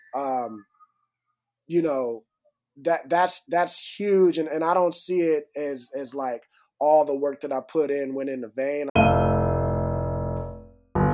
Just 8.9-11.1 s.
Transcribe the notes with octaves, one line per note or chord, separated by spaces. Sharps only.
F1 A2 A3 F5 D#7 G7
G1